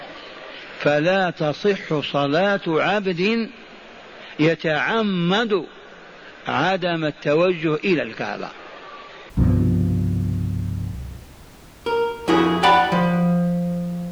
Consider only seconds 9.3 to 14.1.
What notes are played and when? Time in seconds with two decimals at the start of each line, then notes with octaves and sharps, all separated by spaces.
9.37 C2 G2 B2 F3
11.86 A#4
12.28 F2 E4 F#4 G#4
12.63 D5 F#5 G5 A5 B5
12.92 F3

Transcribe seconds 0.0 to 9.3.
فلا تصح صلاة عبد يتعمد عدم التوجه إلى الكعبة.